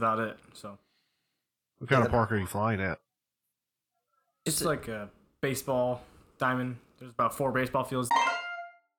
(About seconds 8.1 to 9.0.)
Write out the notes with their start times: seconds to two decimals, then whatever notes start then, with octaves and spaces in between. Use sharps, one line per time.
8.11 A#5
8.16 C6
8.21 C5
8.27 F5